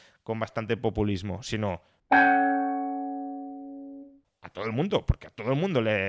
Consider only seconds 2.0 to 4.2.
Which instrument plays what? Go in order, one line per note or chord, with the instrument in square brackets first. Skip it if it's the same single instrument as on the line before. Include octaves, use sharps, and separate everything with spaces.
[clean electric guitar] C#4 A4 F#5 G5